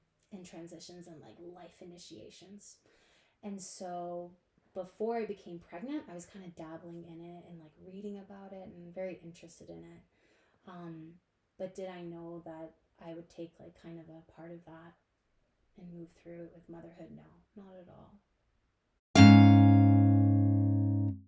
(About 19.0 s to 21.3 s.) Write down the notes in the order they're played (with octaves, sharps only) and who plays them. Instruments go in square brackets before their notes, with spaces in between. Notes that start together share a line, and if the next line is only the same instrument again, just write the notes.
[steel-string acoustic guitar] G#2 C#4 F5